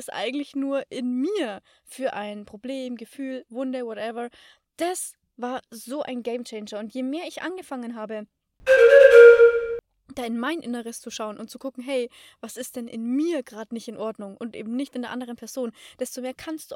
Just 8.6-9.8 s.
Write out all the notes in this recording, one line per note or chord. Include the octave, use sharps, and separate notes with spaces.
C5
A#4
C#5
C5
A#4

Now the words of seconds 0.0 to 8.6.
es eigentlich nur in mir für ein Problem, Gefühl, Wunde, whatever. Das war so ein Gamechanger und je mehr ich angefangen habe,